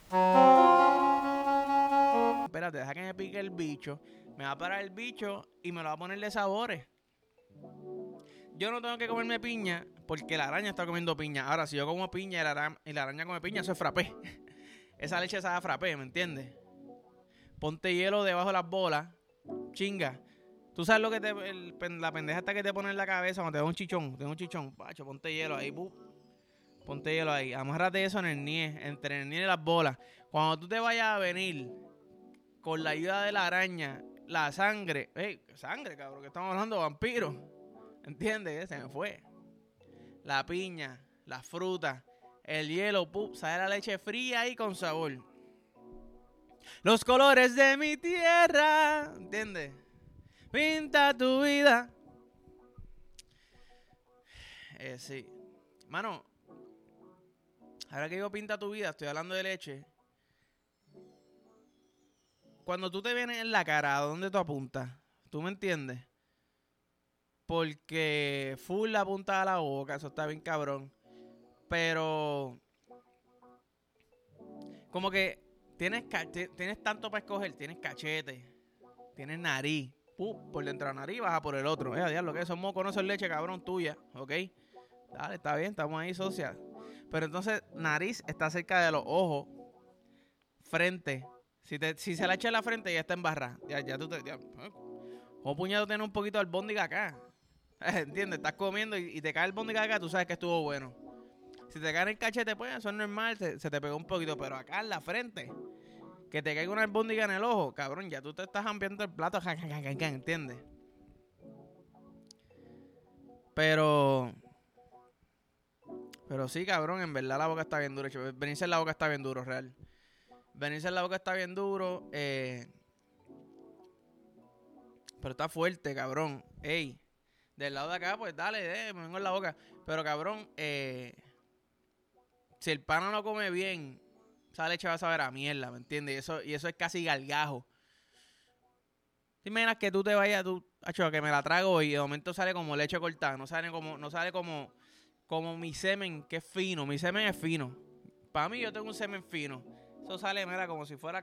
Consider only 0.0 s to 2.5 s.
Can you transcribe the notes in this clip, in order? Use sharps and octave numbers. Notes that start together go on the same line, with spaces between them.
F#3
C4
F4
C#4
C#4
C#4
C#4
C#4
C#4
A#3